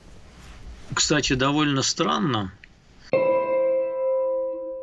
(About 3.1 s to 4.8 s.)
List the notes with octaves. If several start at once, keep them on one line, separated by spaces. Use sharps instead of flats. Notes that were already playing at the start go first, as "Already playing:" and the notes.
E4 C5